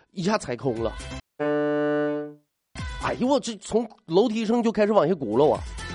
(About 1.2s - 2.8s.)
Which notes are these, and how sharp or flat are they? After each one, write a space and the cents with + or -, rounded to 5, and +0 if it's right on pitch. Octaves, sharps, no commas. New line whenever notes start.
D3 +15